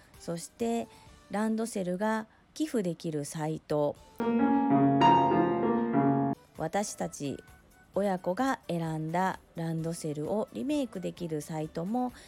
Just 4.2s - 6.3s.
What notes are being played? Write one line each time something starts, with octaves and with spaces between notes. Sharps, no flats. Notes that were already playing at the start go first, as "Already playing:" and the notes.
Already playing: A#3
C#4
C#3
F3 A#5
F3
A#3
C#3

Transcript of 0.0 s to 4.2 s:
そしてランドセルが寄付できるサイト